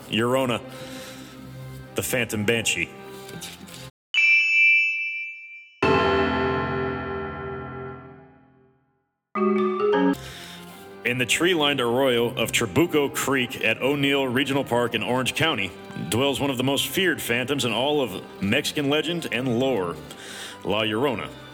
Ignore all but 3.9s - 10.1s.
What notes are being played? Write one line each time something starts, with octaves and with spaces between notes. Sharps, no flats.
D7 E7 F#7
F1 D2 C3 A4 C6 E7
G#3 F#4 G4
F#4 D6
G#4
F#3 C#4 C5 A#5